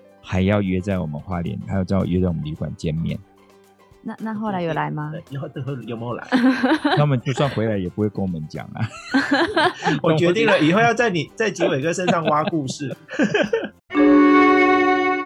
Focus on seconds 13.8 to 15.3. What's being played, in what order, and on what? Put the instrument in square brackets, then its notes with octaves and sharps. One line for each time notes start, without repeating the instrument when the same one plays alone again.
[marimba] D4 G#4 C#5 [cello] F#4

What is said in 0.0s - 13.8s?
还要约在我们花莲，还要再约在我们旅馆见面。那那后来有来吗？以后有没有来？他们就算回来也不会跟我们讲啊。我决定了，以后要在你在吉伟哥身上挖故事。